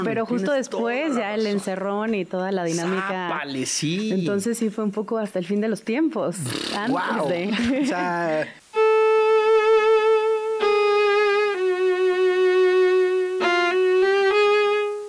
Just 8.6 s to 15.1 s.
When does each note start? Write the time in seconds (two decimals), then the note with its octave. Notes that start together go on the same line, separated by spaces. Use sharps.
8.75 A4
10.61 G#4
11.54 F#4
13.40 F4
13.71 F#4
14.02 G4
14.33 G#4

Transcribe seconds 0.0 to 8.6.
Pero justo después ya el encerrón y toda la dinámica. Zápale, sí. Entonces sí fue un poco hasta el fin de los tiempos. Antes Wow. de. O sea,